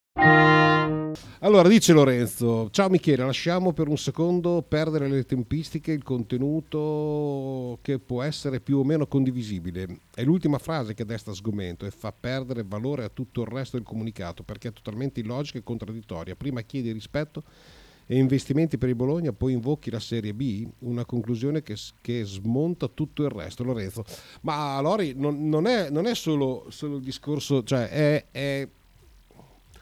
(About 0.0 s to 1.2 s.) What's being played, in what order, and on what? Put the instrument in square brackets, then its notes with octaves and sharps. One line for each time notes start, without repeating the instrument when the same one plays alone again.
[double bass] D#3 D#4 [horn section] F4 [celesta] G5 A#6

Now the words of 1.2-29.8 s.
Allora dice Lorenzo: Ciao Michele, lasciamo per un secondo perdere le tempistiche, il contenuto che può essere più o meno condivisibile. È l'ultima frase che desta sgomento e fa perdere valore a tutto il resto del comunicato perché è totalmente illogica e contraddittoria. Prima chiedi rispetto e investimenti per il Bologna, poi invochi la Serie B, una conclusione che, che smonta tutto il resto. Lorenzo, ma Lori non, non è, non è solo, solo il discorso, cioè è- è